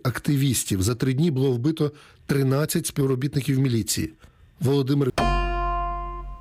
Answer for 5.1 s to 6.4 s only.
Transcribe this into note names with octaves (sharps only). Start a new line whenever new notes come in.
F#1 F4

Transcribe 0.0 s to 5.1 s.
активістів. За три дні було вбито 13 співробітників міліції. Володимир